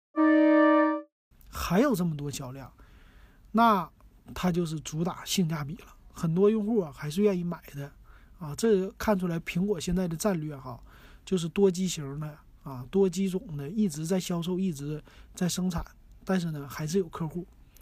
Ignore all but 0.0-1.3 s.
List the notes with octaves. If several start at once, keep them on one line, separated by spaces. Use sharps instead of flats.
D#4 D5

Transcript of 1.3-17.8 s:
还有这么多销量，那它就是主打性价比了，很多用户啊还是愿意买的啊。这看出来苹果现在的战略哈，就是多机型的。啊，多机种的一直在销售，一直在生产，但是呢，还是有客户。